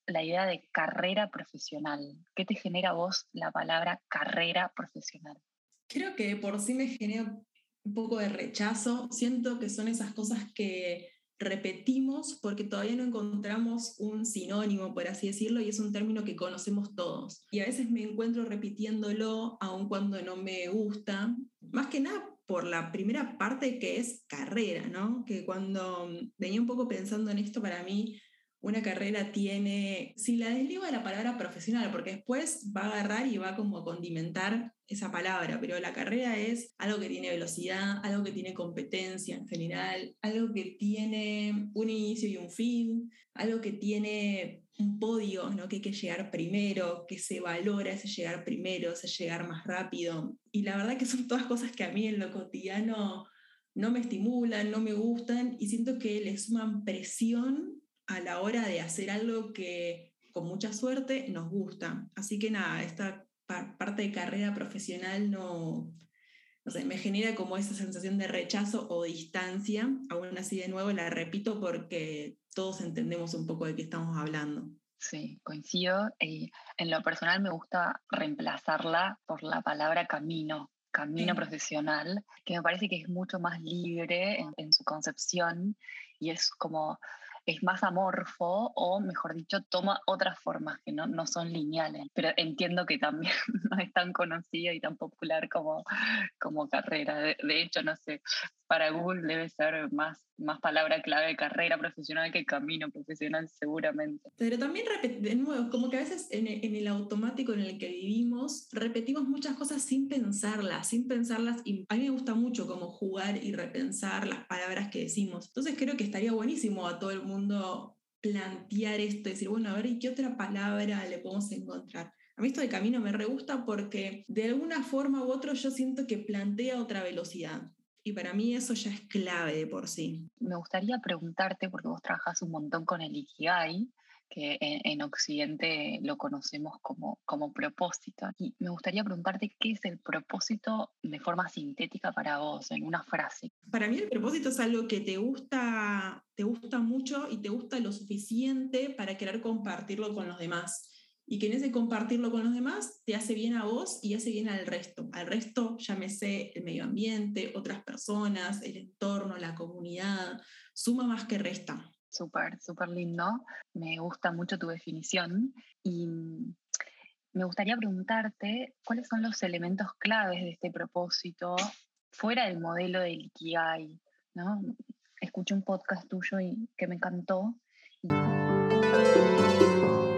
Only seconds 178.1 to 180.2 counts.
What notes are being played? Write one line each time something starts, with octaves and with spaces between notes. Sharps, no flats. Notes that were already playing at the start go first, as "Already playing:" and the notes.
Already playing: G2 D3 A4
G2
G3
A3 A4
B4
A3 C5
C5
F#3 C5
G2 A4
B4
F#3 C5
A1